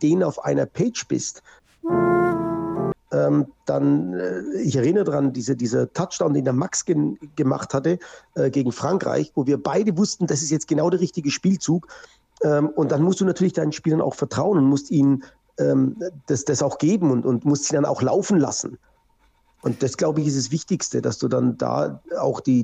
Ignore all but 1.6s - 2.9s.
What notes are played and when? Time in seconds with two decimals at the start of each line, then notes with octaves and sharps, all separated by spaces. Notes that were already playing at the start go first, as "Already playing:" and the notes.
1.83 E4
1.89 E2 C#3 F3 A3 F4
2.32 E4
2.75 C#3 F3 A3 G4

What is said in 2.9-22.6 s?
ähm, dann, äh, ich erinnere daran, diese, dieser Touchdown, den der Max gen, gemacht hatte äh, gegen Frankreich, wo wir beide wussten, das ist jetzt genau der richtige Spielzug. Ähm, und dann musst du natürlich deinen Spielern auch vertrauen und musst ihnen ähm, das, das auch geben und, und musst sie dann auch laufen lassen. Und das, glaube ich, ist das Wichtigste, dass du dann da auch die,